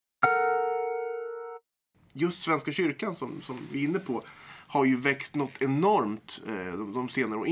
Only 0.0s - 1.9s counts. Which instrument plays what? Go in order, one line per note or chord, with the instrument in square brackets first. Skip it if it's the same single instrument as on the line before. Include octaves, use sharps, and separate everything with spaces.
[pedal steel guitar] A4 A#4 F#5 F6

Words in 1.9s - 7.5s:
just Svenska kyrkan som, som vi är inne på har ju växt något enormt eh, de, de senare åren.